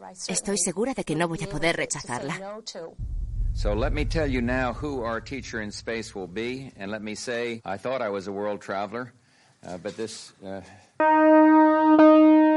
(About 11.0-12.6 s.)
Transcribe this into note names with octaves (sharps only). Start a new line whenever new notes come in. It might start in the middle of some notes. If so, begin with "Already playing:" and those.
Already playing: D#4
D#4